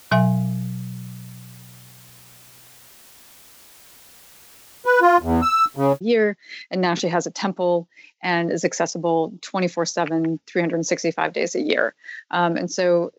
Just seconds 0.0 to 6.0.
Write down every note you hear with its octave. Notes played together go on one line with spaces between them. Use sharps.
B2 F#3 E5 G#5
B4
F4
E2
E6
C#3